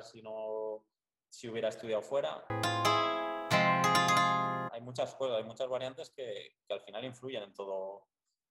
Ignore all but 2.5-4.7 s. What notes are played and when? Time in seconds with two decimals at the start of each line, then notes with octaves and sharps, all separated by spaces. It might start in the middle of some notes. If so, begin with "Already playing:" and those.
Already playing: A2 C4 G#4 B4
2.63 F4
2.85 E4 G#4
3.51 C3 F3 G#3 C4
3.84 G#4
3.95 F4
4.08 G#4
4.17 F4